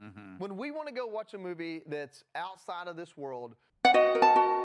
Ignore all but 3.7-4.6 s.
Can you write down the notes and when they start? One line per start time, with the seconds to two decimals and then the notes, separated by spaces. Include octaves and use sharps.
3.85 F#5
3.94 F#4 D#5
4.15 A#4
4.22 A5
4.36 F#4